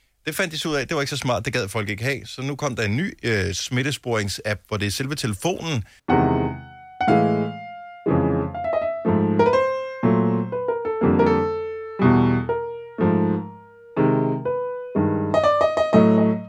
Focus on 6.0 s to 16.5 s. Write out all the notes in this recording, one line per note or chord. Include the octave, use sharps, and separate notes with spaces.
E2 C3 D#3 G#3 F#5
F#5
A2 E3 G#3 F5
F2 C#3 E3 G#3
F5
E5
D#5
E5
G#2 F3 A3
A#4
B4
C5
A#2 F#3 A3
B4
A#4
A4
F2 D3 G3 A#3
A#4
A4
E2 B2 G3
A#4
G#2 F3 A3
C3 D#3 G#3
B4
G2 D#3 G#3
D#5
D5
D#5
D#5
A2 F#3 A3 D#5
D#5